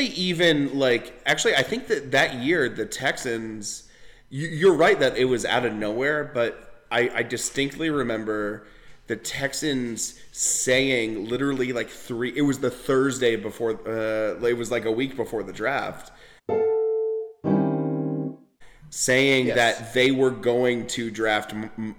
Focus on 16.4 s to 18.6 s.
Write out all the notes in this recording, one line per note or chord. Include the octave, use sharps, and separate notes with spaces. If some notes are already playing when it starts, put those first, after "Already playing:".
A4 F5 F#5 A5
D#3 G3 C4 C#4 E4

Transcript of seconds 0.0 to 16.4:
even like. Actually, I think that that year the Texans. You, you're right that it was out of nowhere, but I, I distinctly remember the Texans saying literally like three. It was the Thursday before. Uh, it was like a week before the draft,